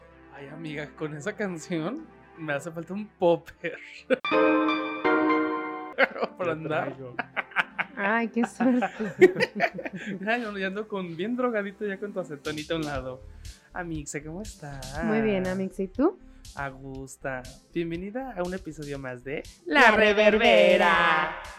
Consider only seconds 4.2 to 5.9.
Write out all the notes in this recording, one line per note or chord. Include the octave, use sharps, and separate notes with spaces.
D6
D#4 A4 C5 D#6
D6
D#4 F#4 A#4 C6
C6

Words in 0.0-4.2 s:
Ay, amiga, con esa canción me hace falta un popper